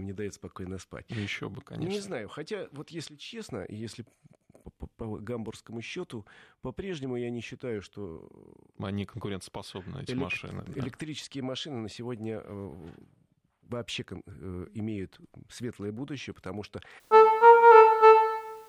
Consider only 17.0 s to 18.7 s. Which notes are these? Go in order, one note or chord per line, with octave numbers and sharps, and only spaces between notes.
A4
A#4
A#4
A4
A4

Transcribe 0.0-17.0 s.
им не дает спокойно спать. Ну, Еще бы, конечно. Не знаю, хотя вот если честно, если по, по, по гамбургскому счету, по-прежнему я не считаю, что... Они конкурентоспособны, эти элек... машины. Да. Электрические машины на сегодня э, вообще э, имеют светлое будущее, потому что